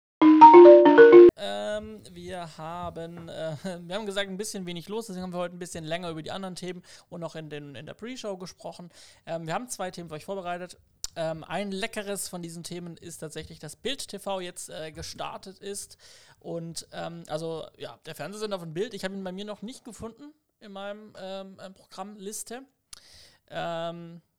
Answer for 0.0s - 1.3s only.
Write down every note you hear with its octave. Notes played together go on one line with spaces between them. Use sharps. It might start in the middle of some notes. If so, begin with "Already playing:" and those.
D#4
A#5
F4
D5
D4
A#4
F4